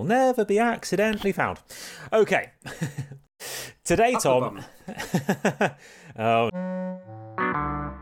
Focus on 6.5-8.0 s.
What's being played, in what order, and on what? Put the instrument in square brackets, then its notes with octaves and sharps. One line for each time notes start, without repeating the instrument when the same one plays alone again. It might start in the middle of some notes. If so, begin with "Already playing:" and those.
[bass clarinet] F#3
A2
[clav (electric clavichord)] F#3 B3 D4
[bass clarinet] C2 [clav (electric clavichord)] D3